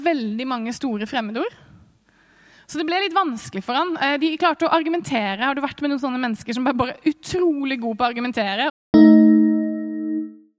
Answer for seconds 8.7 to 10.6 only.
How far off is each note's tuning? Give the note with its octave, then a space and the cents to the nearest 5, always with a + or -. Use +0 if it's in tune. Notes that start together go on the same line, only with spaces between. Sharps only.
A3 +0 D#4 +10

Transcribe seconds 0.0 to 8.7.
veldig mange store fremmedord. Så det ble litt vanskelig for han. Eh, de klarte å argumentere. Har du vært med noen sånne mennesker som bare er utrolig gode på å argumentere,